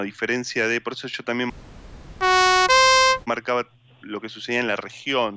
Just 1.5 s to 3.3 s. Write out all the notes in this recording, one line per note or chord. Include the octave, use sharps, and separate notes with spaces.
F#4
C5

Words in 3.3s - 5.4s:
marcaba lo que sucedía en la región,